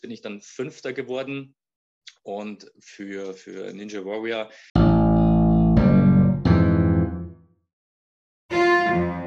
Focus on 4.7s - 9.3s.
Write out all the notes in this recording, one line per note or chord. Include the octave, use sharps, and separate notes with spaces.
A1
F#1 A#2 G3
F2 G#2 E3
F4
F2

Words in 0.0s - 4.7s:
bin ich dann Fünfter geworden und für, für Ninja Warrior